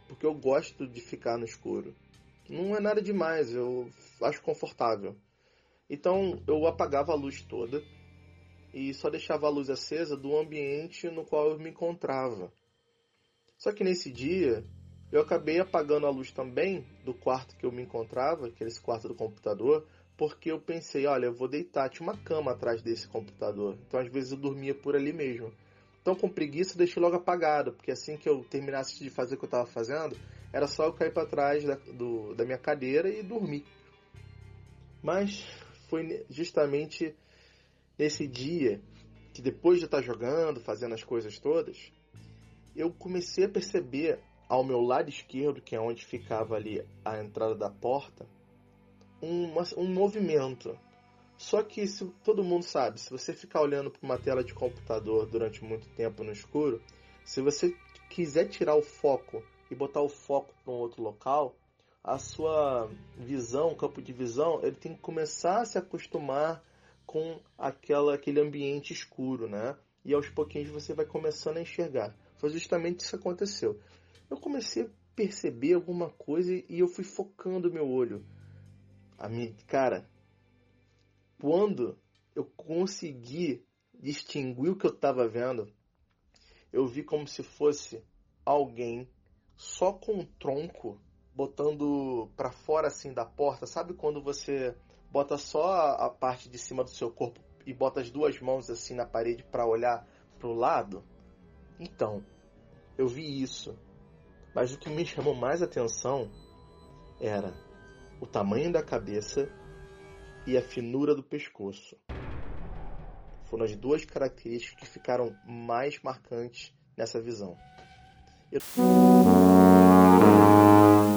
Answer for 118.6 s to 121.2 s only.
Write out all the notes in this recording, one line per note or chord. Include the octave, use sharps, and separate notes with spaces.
D#2 F#3 B3
F#2 A3
G#2